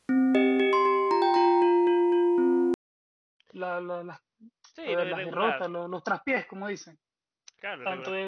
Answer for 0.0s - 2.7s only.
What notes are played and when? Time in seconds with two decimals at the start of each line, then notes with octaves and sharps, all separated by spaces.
0.09 C4
0.35 G4 D#5
0.60 G4
0.73 C6
0.85 G4
1.11 F4 A#5
1.22 G5
1.34 F4 A#5
1.62 F4
1.87 F4
2.12 F4
2.38 C4